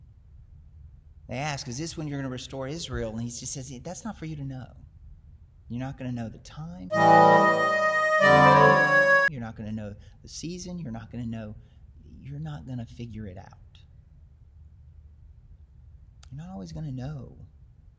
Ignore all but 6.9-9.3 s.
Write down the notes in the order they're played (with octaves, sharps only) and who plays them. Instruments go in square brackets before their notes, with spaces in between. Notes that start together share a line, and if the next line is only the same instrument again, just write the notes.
[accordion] A2 E3 G3 D#5
F2 D3 G3 D5
C5
C#5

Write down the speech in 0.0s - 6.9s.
They ask, Is this when you're going to restore Israel? And he just says, That's not for you to know. You're not going to know the time.